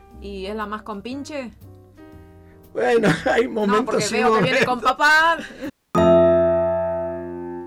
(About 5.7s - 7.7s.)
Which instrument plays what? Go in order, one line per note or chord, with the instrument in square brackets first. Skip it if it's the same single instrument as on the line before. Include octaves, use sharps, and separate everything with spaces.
[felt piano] F2 [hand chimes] E5 D#6